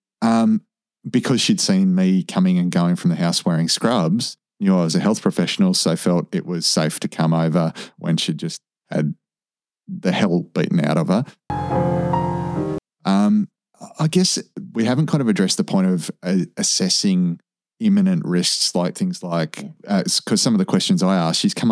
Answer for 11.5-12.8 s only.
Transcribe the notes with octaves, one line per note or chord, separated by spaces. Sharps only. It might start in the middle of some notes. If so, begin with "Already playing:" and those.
Already playing: F1 F2 D3 F3 G#5
F1 F2 D3 F3 G#5
A#5
D#3 G3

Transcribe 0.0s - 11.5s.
Um, because she'd seen me coming and going from the house wearing scrubs, knew I was a health professional, so felt it was safe to come over when she just had the hell beaten out of her.